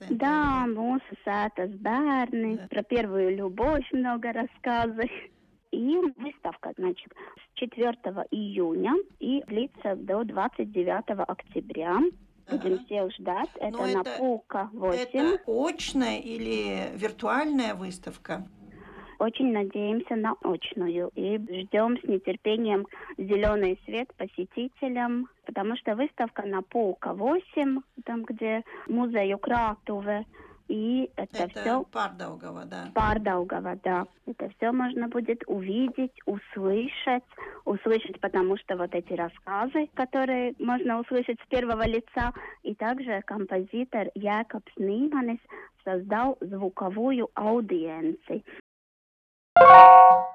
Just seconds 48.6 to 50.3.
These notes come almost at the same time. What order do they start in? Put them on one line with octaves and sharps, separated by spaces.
F5 C5 C#6 F#5 A#5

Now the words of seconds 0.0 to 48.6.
Да, mūsu sētas bērni, да. про первую любовь много рассказов. И выставка, значит, с 4 июня и длится до 29 октября. Всех ждать. Это Но на это, Пулка 8. Это очная или виртуальная выставка? Очень надеемся на очную и ждем с нетерпением зеленый свет посетителям, потому что выставка на Пулка 8, там где музей Укратуве, и это, это все... Пардаугова, да. Пардаугова, да. Это все можно будет увидеть, услышать, услышать, потому что вот эти рассказы, которые можно услышать с первого лица, и также композитор Якоб Ниманис создал звуковую аудиенцию.